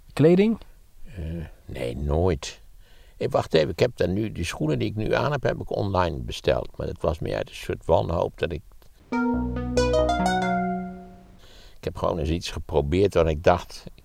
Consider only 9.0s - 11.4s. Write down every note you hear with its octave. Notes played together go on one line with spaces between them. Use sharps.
B3 A#4
B1
B3
B1 B4
D#5
B1
F5
F#3
F#5
F#3 F5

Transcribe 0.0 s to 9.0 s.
Kleding? Nee, nooit. Hey, wacht even, ik heb dan nu, die schoenen die ik nu aan heb, heb ik online besteld. Maar dat was meer uit een soort wanhoop dat ik...